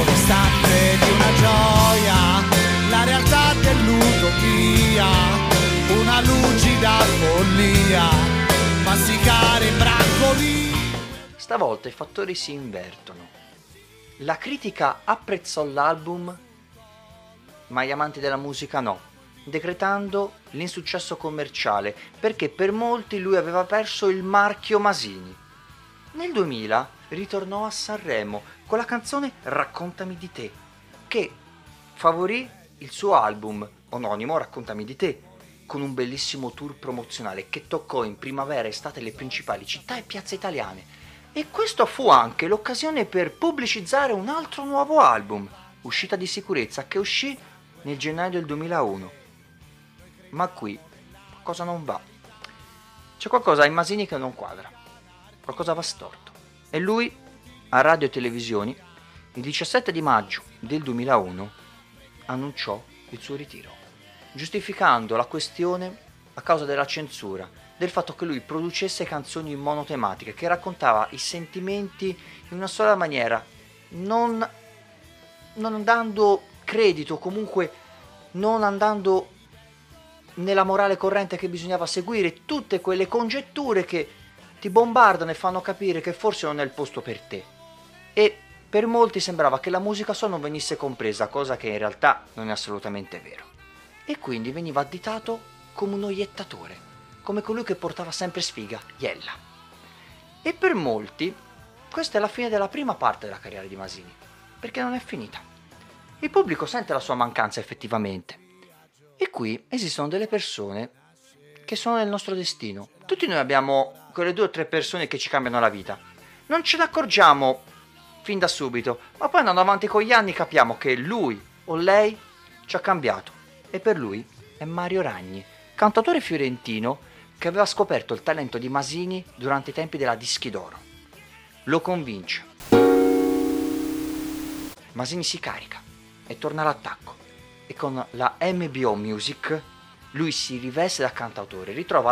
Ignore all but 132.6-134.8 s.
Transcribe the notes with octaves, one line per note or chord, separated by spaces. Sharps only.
C#4 D#4 F#4 G4 A#4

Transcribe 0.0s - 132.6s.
l'istante di una gioia, la realtà dell'utopia, una lucida follia, masticare in brancoli. Stavolta i fattori si invertono la critica apprezzò l'album, ma gli amanti della musica no, decretando l'insuccesso commerciale perché per molti lui aveva perso il marchio Masini. Nel 2000 ritornò a Sanremo con la canzone Raccontami di te, che favorì il suo album omonimo Raccontami di te, con un bellissimo tour promozionale che toccò in primavera e estate le principali città e piazze italiane e questo fu anche l'occasione per pubblicizzare un altro nuovo album, uscita di sicurezza, che uscì nel gennaio del 2001. Ma qui qualcosa non va. C'è qualcosa ai Masini che non quadra. Qualcosa va storto. E lui, a radio e televisioni, il 17 di maggio del 2001, annunciò il suo ritiro, giustificando la questione a causa della censura del fatto che lui producesse canzoni monotematiche, che raccontava i sentimenti in una sola maniera, non, non dando credito, comunque non andando nella morale corrente che bisognava seguire, tutte quelle congetture che ti bombardano e fanno capire che forse non è il posto per te. E per molti sembrava che la musica sua non venisse compresa, cosa che in realtà non è assolutamente vero. E quindi veniva additato come un oiettatore come colui che portava sempre sfiga, Iella. E per molti questa è la fine della prima parte della carriera di Masini, perché non è finita. Il pubblico sente la sua mancanza effettivamente. E qui esistono delle persone che sono nel nostro destino. Tutti noi abbiamo quelle due o tre persone che ci cambiano la vita. Non ce ne accorgiamo fin da subito, ma poi andando avanti con gli anni capiamo che lui o lei ci ha cambiato. E per lui è Mario Ragni, cantatore fiorentino che aveva scoperto il talento di Masini durante i tempi della Dischi d'Oro. Lo convince,